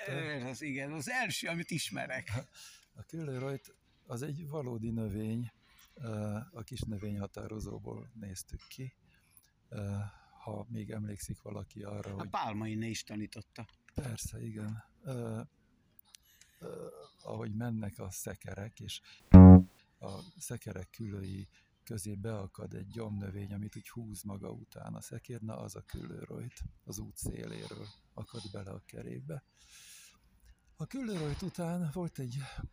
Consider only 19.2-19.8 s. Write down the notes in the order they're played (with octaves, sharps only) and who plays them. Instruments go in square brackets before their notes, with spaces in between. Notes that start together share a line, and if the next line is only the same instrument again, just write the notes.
[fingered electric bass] F#2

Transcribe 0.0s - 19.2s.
Ez igen, az első, amit ismerek. A Küllőrojt az egy valódi növény, a kis növényhatározóból néztük ki ha még emlékszik valaki arra, a hogy... A Pálmai is tanította. Persze, igen. Ahogy mennek a szekerek, és